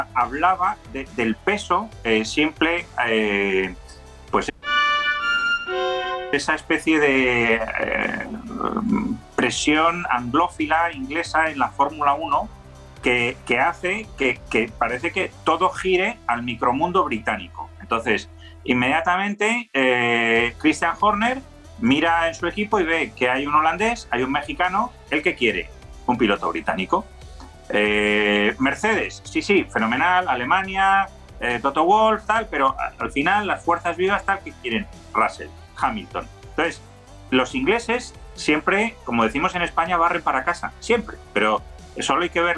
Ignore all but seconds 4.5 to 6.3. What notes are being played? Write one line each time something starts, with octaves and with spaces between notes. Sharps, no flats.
D5 F#6
F6
F#4 C5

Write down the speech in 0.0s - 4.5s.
hablaba del peso simple, pues